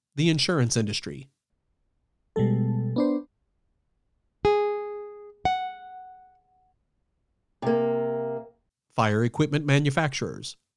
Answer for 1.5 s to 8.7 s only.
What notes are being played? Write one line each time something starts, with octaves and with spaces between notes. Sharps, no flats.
B2 G3 G#3 A4
B3 D4 C5
G#4
F#5
C3 A#3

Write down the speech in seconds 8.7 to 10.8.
fire equipment manufacturers,